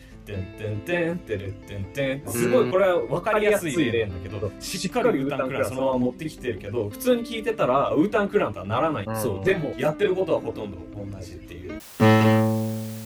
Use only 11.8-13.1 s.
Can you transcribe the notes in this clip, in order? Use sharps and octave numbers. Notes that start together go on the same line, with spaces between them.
A2